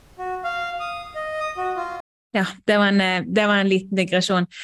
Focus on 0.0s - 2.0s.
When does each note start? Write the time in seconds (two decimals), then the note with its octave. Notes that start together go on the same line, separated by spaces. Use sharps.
0.18 F#4
0.44 F5
0.80 D#6
1.15 D#5
1.40 D#6
1.57 F#4
1.76 F4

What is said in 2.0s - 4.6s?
Ja, det var en, eh, det var en liten digresjon.